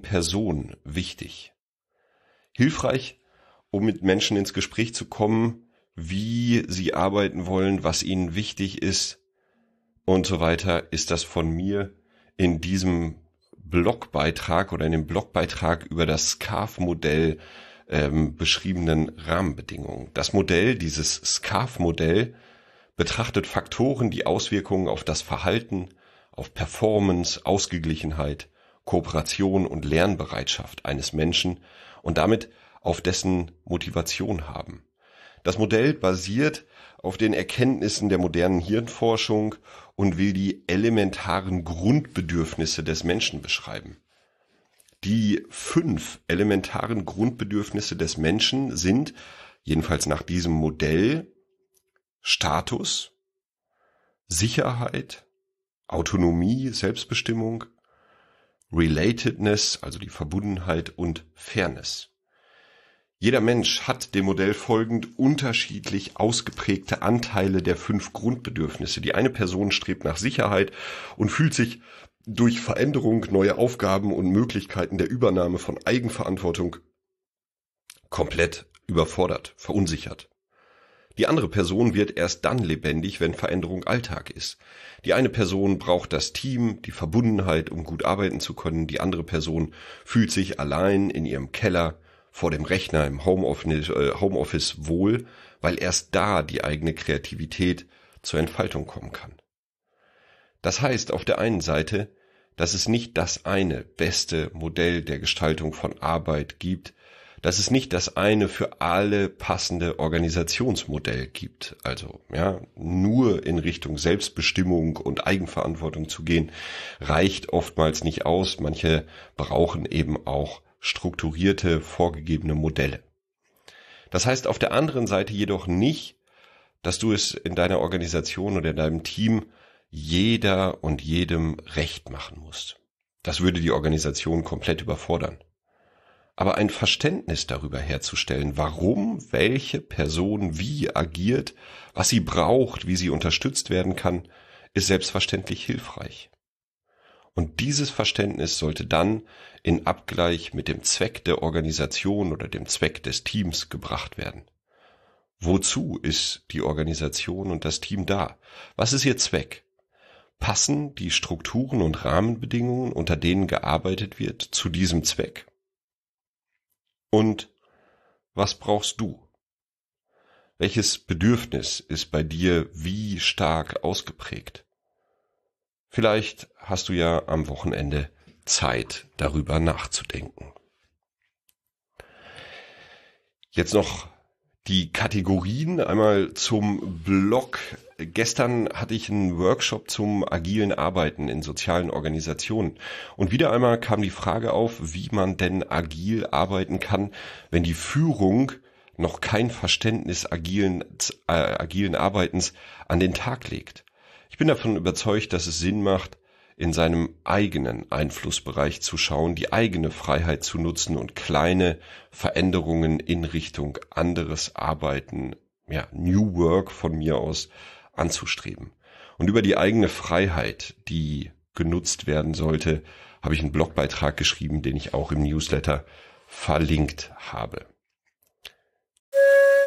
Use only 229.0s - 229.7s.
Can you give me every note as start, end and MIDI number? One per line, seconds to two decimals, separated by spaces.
229.14 229.63 73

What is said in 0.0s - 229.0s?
Person wichtig? Hilfreich, um mit Menschen ins Gespräch zu kommen, wie sie arbeiten wollen, was ihnen wichtig ist und so weiter, ist das von mir in diesem Blogbeitrag oder in dem Blogbeitrag über das SCARF-Modell ähm, beschriebenen Rahmenbedingungen. Das Modell, dieses SCARF-Modell, betrachtet Faktoren, die Auswirkungen auf das Verhalten, auf Performance, Ausgeglichenheit, Kooperation und Lernbereitschaft eines Menschen und damit auf dessen Motivation haben. Das Modell basiert auf den Erkenntnissen der modernen Hirnforschung und will die elementaren Grundbedürfnisse des Menschen beschreiben. Die fünf elementaren Grundbedürfnisse des Menschen sind, jedenfalls nach diesem Modell, Status, Sicherheit, Autonomie, Selbstbestimmung, Relatedness, also die Verbundenheit und Fairness. Jeder Mensch hat dem Modell folgend unterschiedlich ausgeprägte Anteile der fünf Grundbedürfnisse. Die eine Person strebt nach Sicherheit und fühlt sich durch Veränderung, neue Aufgaben und Möglichkeiten der Übernahme von Eigenverantwortung komplett überfordert, verunsichert. Die andere Person wird erst dann lebendig, wenn Veränderung Alltag ist. Die eine Person braucht das Team, die Verbundenheit, um gut arbeiten zu können. Die andere Person fühlt sich allein in ihrem Keller vor dem Rechner im Homeoffice, äh, wohl, weil erst da die eigene Kreativität zur Entfaltung kommen kann. Das heißt auf der einen Seite, dass es nicht das eine beste Modell der Gestaltung von Arbeit gibt, dass es nicht das eine für alle passende Organisationsmodell gibt. Also, ja, nur in Richtung Selbstbestimmung und Eigenverantwortung zu gehen, reicht oftmals nicht aus. Manche brauchen eben auch strukturierte, vorgegebene Modelle. Das heißt auf der anderen Seite jedoch nicht, dass du es in deiner Organisation oder in deinem Team jeder und jedem recht machen musst. Das würde die Organisation komplett überfordern aber ein Verständnis darüber herzustellen, warum welche Person wie agiert, was sie braucht, wie sie unterstützt werden kann, ist selbstverständlich hilfreich. Und dieses Verständnis sollte dann in Abgleich mit dem Zweck der Organisation oder dem Zweck des Teams gebracht werden. Wozu ist die Organisation und das Team da? Was ist ihr Zweck? Passen die Strukturen und Rahmenbedingungen, unter denen gearbeitet wird, zu diesem Zweck? Und was brauchst du? Welches Bedürfnis ist bei dir wie stark ausgeprägt? Vielleicht hast du ja am Wochenende Zeit, darüber nachzudenken. Jetzt noch die Kategorien einmal zum Blog. Gestern hatte ich einen Workshop zum agilen Arbeiten in sozialen Organisationen. Und wieder einmal kam die Frage auf, wie man denn agil arbeiten kann, wenn die Führung noch kein Verständnis agilen, äh, agilen Arbeitens an den Tag legt. Ich bin davon überzeugt, dass es Sinn macht, in seinem eigenen Einflussbereich zu schauen, die eigene Freiheit zu nutzen und kleine Veränderungen in Richtung anderes Arbeiten, ja, New Work von mir aus anzustreben. Und über die eigene Freiheit, die genutzt werden sollte, habe ich einen Blogbeitrag geschrieben, den ich auch im Newsletter verlinkt habe.